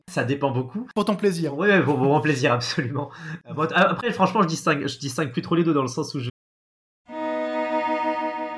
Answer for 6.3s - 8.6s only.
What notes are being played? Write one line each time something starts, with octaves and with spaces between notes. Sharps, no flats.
B3 D#4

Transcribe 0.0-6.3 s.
Ça dépend beaucoup. Pour ton plaisir. Oui, pour, mon plaisir, absolument. après, franchement, je distingue, je distingue plus trop les deux dans le sens où je